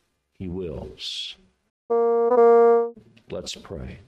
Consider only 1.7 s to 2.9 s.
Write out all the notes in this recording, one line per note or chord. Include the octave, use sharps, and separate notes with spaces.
A#3
B3
A#3